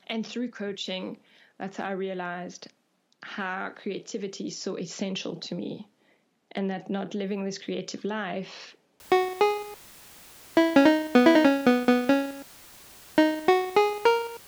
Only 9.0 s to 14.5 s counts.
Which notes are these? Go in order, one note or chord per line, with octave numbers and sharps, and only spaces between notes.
F#4
G#4
E4
C#4
D#4
B3
E4
D#4
C#4
B3
B3
C#4
D#4
F#4
G#4
A#4